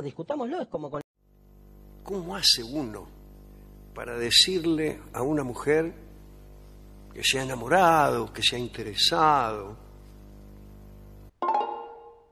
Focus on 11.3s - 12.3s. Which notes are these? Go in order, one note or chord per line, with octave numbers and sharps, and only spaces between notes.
F4
A5
G#5
A#4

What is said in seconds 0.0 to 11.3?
Discutámoslo, es como con... ¿Cómo hace uno para decirle a una mujer que se ha enamorado, que se ha interesado,